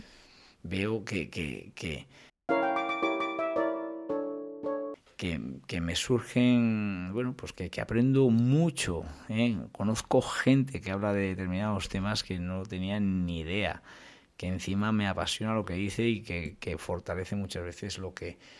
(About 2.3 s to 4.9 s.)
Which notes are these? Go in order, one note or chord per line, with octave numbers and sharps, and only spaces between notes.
C#4 E4 A#4 C#5 F5
G5
D6
D6
E4 G4 A#4 C#5 D6
D6
E5
E4 A#4 C#5 D5
D4 A4 C#5
D4 A4 C#5